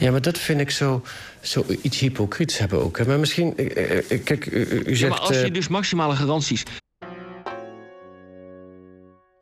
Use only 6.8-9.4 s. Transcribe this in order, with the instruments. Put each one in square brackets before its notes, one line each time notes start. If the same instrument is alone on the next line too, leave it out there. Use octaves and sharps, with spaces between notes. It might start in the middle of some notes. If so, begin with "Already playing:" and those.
[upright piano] B1 F3 [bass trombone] F#3
[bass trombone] A2 [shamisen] F3 C4 [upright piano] F#4 C#5
[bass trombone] F#2